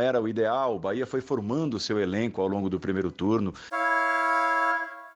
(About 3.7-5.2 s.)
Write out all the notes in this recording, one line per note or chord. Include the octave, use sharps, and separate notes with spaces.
E4 C#5 F5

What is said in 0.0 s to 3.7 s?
era o ideal. O Bahia foi formando o seu elenco ao longo do primeiro turno,